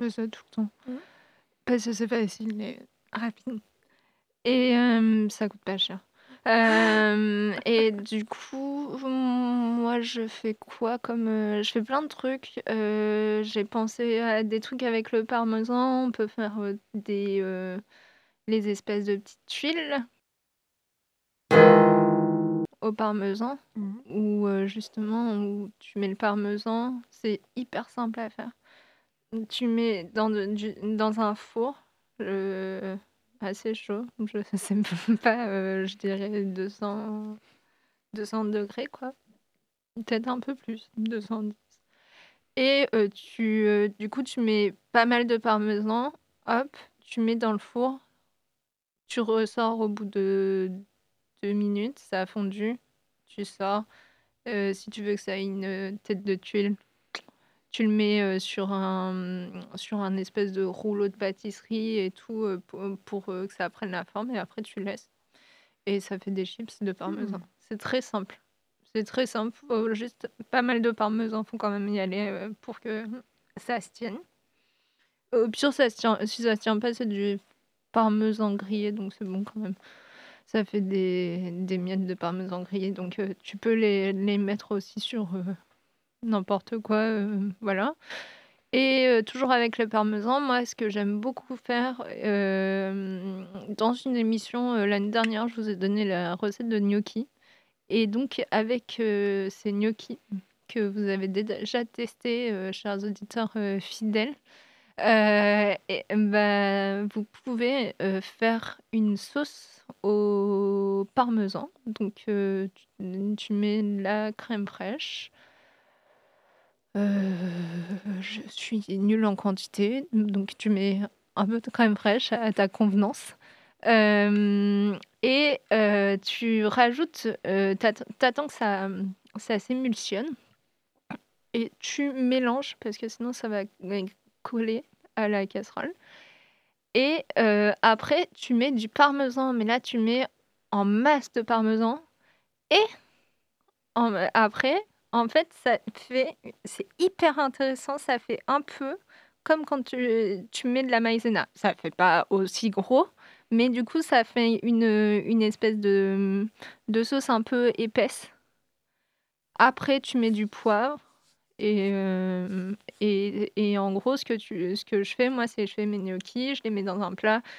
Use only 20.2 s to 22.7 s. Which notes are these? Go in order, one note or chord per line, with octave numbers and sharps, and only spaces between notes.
D#3 E3 G#3 F4